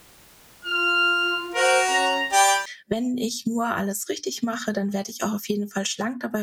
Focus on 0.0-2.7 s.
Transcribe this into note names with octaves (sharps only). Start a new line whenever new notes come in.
F4 F6
F#4 A#4 C5
C#4 A#5
G4 D5 G5 B5